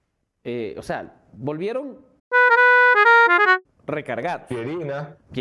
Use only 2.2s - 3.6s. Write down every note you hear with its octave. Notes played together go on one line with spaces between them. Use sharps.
B4
A#4
B4
G#4
A#4
F4
G#4
F#4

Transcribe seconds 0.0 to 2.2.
Eh, o sea, volvieron